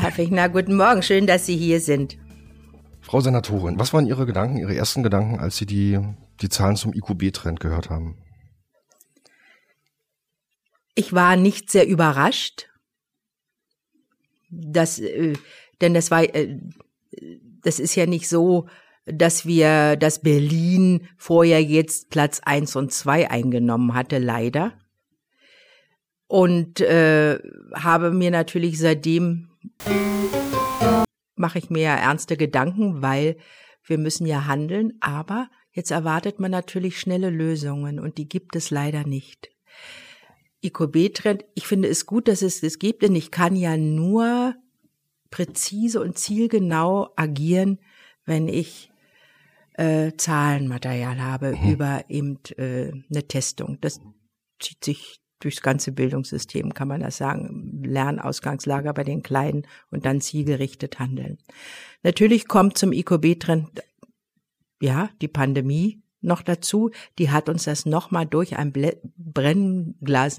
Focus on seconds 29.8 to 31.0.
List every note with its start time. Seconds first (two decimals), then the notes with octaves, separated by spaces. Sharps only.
29.86 G#3 G4
30.33 C#4
30.53 C4
30.81 F2 A3 A#3